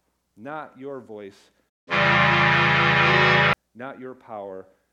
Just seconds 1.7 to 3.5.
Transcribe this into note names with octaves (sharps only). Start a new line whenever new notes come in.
F2 C#3 E3 G3 F4
F4
F#4